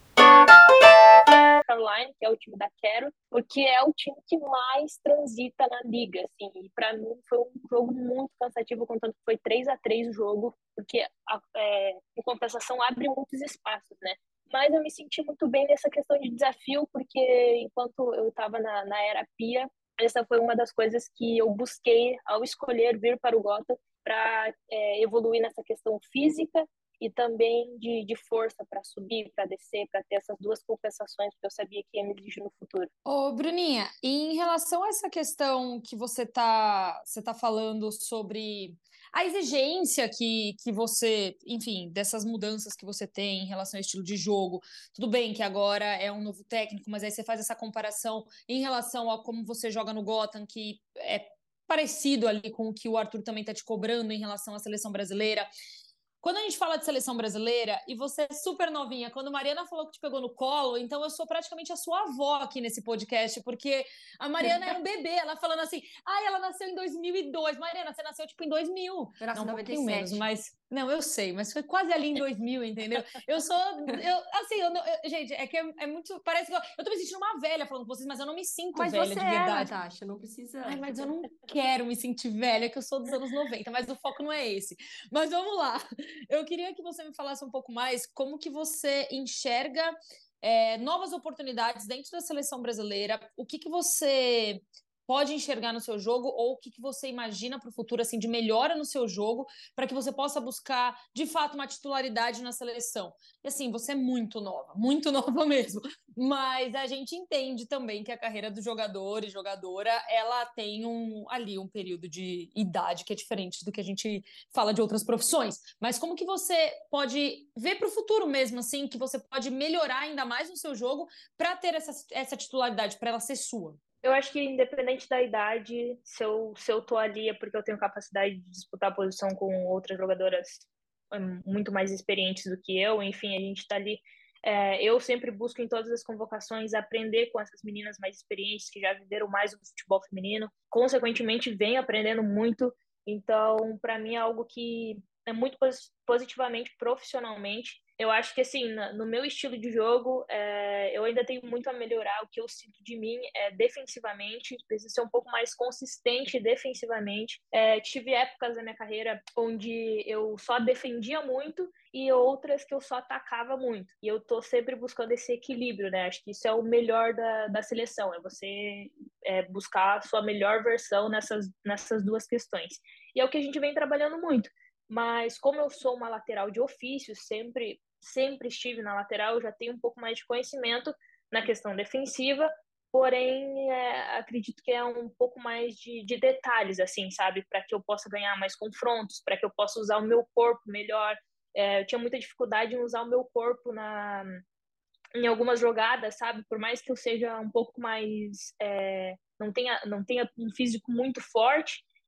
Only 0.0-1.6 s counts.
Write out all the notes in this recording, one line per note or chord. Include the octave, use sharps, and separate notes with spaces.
B3 D4 C#5
F5 A5
C5
C5 D5 E5 A5
D4 D5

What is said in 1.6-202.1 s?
Carolina, que é o time da Quero, porque é o time que mais transita na liga, assim, e para mim foi um jogo muito cansativo, contanto que foi 3 a 3 o jogo, porque a, é, em compensação abre muitos espaços, né? Mas eu me senti muito bem nessa questão de desafio, porque enquanto eu estava na, na era Pia, essa foi uma das coisas que eu busquei ao escolher vir para o Gota para é, evoluir nessa questão física e também de, de força para subir, para descer, para ter essas duas compensações, porque eu sabia que ia me exigir no futuro. Ô, Bruninha, em relação a essa questão que você está você tá falando sobre a exigência que, que você, enfim, dessas mudanças que você tem em relação ao estilo de jogo. Tudo bem que agora é um novo técnico, mas aí você faz essa comparação em relação a como você joga no Gotham, que é parecido ali com o que o Arthur também está te cobrando em relação à seleção brasileira. Quando a gente fala de seleção brasileira, e você é super novinha, quando Mariana falou que te pegou no colo, então eu sou praticamente a sua avó aqui nesse podcast, porque a Mariana é um bebê, ela falando assim, ai, ah, ela nasceu em 2002. Mariana, você nasceu tipo em 2000. Eu nasci em 97. Menos, mas não, eu sei, mas foi quase ali em 2000, entendeu? Eu sou. Eu, assim, eu, não, eu, gente, é que é, é, muito. Parece que eu, eu tô me sentindo uma velha falando com vocês, mas eu não me sinto mas velha de é, verdade. Natasha, não precisa. Ai, mas eu não quero me sentir velha, que eu sou dos anos 90, mas o foco não é esse. Mas vamos lá. Eu queria que você me falasse um pouco mais como que você enxerga é, novas oportunidades dentro da seleção brasileira. O que, que você pode enxergar no seu jogo ou o que, que você imagina para o futuro assim de melhora no seu jogo para que você possa buscar de fato uma titularidade na seleção. E assim, você é muito nova, muito nova mesmo, mas a gente entende também que a carreira do jogador e jogadora, ela tem um ali um período de idade que é diferente do que a gente fala de outras profissões. Mas como que você pode ver para o futuro mesmo assim, que você pode melhorar ainda mais no seu jogo para ter essa, essa titularidade, para ela ser sua? Eu acho que independente da idade, se eu, se eu tô ali é porque eu tenho capacidade de disputar a posição com outras jogadoras hum, muito mais experientes do que eu, enfim, a gente está ali. É, eu sempre busco em todas as convocações aprender com essas meninas mais experientes que já viveram mais o futebol feminino. Consequentemente, venho aprendendo muito. Então, para mim é algo que é muito positivamente profissionalmente eu acho que, assim, no meu estilo de jogo, é, eu ainda tenho muito a melhorar. O que eu sinto de mim é defensivamente, preciso ser um pouco mais consistente defensivamente. É, tive épocas da minha carreira onde eu só defendia muito e outras que eu só atacava muito. E eu tô sempre buscando esse equilíbrio, né? Acho que isso é o melhor da, da seleção, é você é, buscar a sua melhor versão nessas, nessas duas questões. E é o que a gente vem trabalhando muito mas como eu sou uma lateral de ofício, sempre sempre estive na lateral, eu já tenho um pouco mais de conhecimento na questão defensiva, porém é, acredito que é um pouco mais de, de detalhes, assim, sabe, para que eu possa ganhar mais confrontos, para que eu possa usar o meu corpo melhor. É, eu tinha muita dificuldade em usar o meu corpo na em algumas jogadas, sabe, por mais que eu seja um pouco mais é, não tenha não tenha um físico muito forte,